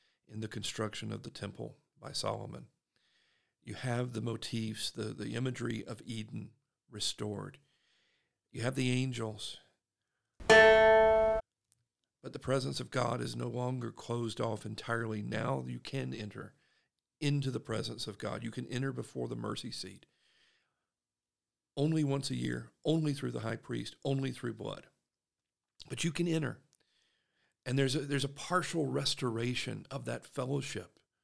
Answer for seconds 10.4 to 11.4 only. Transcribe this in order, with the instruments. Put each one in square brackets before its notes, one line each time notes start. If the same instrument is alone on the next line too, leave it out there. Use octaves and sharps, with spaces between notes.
[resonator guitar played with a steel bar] A3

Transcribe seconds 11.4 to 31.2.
But the presence of God is no longer closed off entirely. Now you can enter into the presence of God. You can enter before the mercy seat only once a year, only through the high priest, only through blood. But you can enter. And there's a, there's a partial restoration of that fellowship